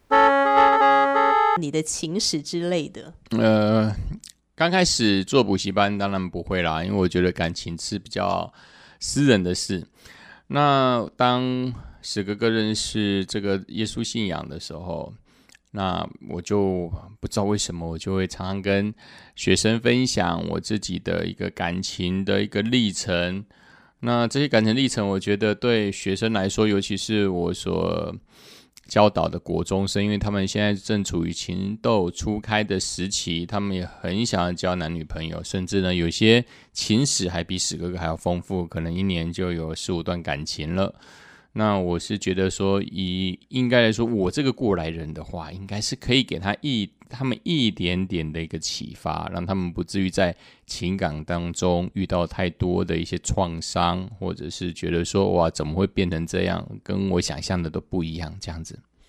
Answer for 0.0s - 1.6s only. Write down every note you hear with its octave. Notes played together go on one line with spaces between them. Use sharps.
C#4 A4
G#4
A4
A4
C#4 G#4
G#4 A4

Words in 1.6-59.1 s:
你的情史之类的？呃，刚开始做补习班当然不会啦，因为我觉得感情是比较。私人的事。那当史哥哥认识这个耶稣信仰的时候，那我就不知道为什么，我就会常常跟学生分享我自己的一个感情的一个历程。那这些感情历程，我觉得对学生来说，尤其是我所。教导的国中生，因为他们现在正处于情窦初开的时期，他们也很想要交男女朋友，甚至呢，有些情史还比史哥哥还要丰富，可能一年就有四五段感情了。那我是觉得说，以应该来说，我这个过来人的话，应该是可以给他一他们一点点的一个启发，让他们不至于在情感当中遇到太多的一些创伤，或者是觉得说哇，怎么会变成这样，跟我想象的都不一样这样子。